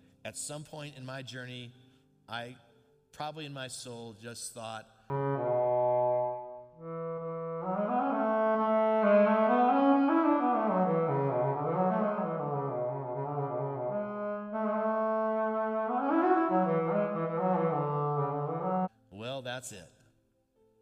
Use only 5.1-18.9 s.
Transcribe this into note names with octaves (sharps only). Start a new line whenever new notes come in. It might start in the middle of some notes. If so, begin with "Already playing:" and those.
Already playing: C#3
B2
E3
E3
F#3
G#3
B3
C#4
A3
A3
G#3
A3
B3
C#4
C#4
E4
D4
B3
A3
F#3
E3
C#3
B2
C#3
D3
E3
F#3
A3
G#3
F#3
E3
D3
C#3
B2
C#3
B2
C#3
D3
C#3
B2
C#3
B2
G#3
A3
G#3
A3
B3
C#4
E4
F#4
E4
F#3
E3
E3
G#3
E3
E3
F#3
E3
D3
C#3
D3
E3
F#3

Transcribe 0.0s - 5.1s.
at some point in my journey, I probably in my soul just thought,